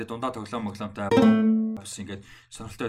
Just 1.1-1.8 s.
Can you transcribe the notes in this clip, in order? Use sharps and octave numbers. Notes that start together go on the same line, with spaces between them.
A#4
C4
A3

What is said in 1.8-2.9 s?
бас ингээд сонирхолтой